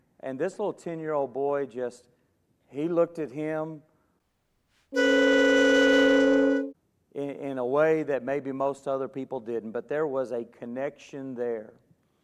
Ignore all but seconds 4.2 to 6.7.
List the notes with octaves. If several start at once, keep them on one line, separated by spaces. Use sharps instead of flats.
C#4 A4 B4 C5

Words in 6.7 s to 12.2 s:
in, in a way that maybe most other people didn't, but there was a connection there